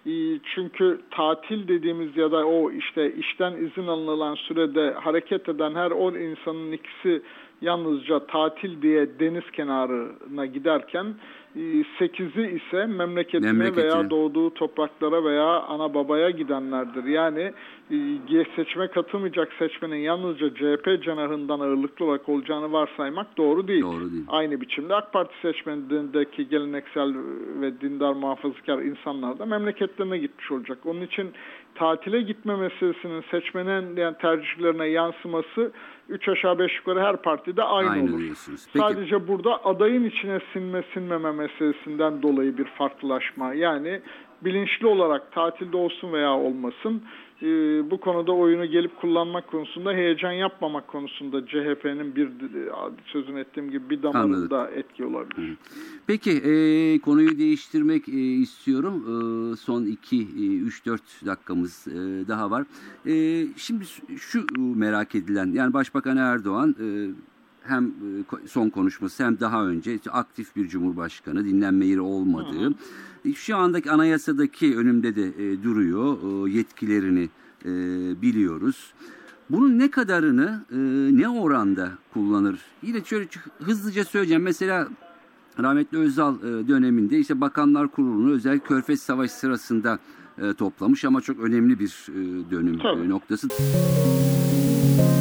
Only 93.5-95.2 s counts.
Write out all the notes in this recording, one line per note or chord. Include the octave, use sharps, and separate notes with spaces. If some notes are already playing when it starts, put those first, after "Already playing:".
Already playing: G#4 C5
C#3
F3 C#5
C5
C#3
A#4 C#5
C4
C#3
F3
C#4
A#3
C#3
F3 C5 D#5